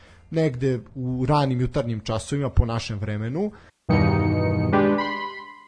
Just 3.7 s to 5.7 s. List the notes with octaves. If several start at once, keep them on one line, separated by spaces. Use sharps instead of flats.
E2 G2 B2 D#3 D#4 C#7
G#3 D4 G4 B4
B5 C6